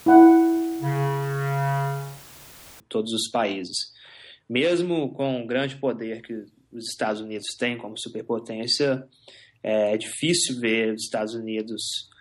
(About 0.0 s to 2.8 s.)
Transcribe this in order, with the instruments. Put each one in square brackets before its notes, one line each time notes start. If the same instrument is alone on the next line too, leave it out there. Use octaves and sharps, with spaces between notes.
[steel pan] E4 F#5
[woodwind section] C#3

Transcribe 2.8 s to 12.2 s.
todos os países. Mesmo com o grande poder que os Estados Unidos têm como superpotência, é, é difícil ver os Estados Unidos